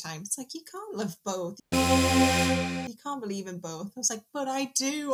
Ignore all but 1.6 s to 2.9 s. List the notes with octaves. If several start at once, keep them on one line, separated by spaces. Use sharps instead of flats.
F2 C4 D#7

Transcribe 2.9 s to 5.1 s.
You can't believe in both. I was like, but I do.